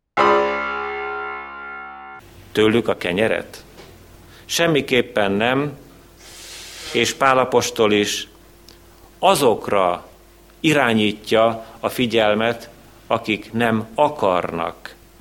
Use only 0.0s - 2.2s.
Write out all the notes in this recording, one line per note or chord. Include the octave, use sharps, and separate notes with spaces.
C#2 G#4 C5 D5 B5 D#6